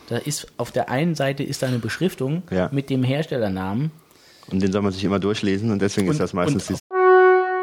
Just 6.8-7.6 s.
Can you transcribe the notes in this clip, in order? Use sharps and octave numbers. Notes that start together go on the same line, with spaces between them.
F#4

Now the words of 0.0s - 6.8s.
da ist auf der einen Seite ist da eine Beschriftung Ja. mit dem Herstellernamen Und den soll man sich immer durchlesen und deswegen ist das meistens und die auf